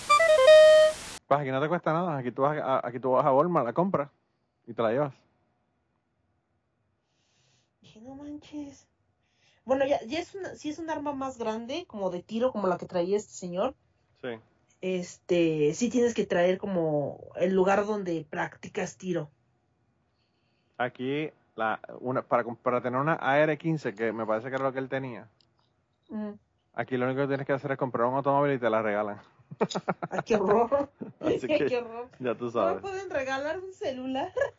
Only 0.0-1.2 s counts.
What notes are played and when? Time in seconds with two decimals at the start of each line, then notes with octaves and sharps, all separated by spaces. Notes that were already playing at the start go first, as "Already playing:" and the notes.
0.10 D6
0.19 E5
0.28 D#5
0.38 C5
0.47 D#5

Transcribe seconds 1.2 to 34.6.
Pues aquí no te cuesta nada. Aquí tú vas a, aquí tú vas a Walmart, la compras y te la llevas. Dije, no manches. Bueno, ya, ya es una, si es un arma más grande, como de tiro, como la que traía este señor. Sí. Este, sí tienes que traer como el lugar donde practicas tiro. Aquí, la, una, para, para tener una AR-15, que me parece que era lo que él tenía, Mm. Aquí lo único que tienes que hacer es comprar un automóvil y te la regalan. ¡Ay, qué horror! Así que ¡Qué horror! ya tú ¿No me sabes. pueden regalar un celular?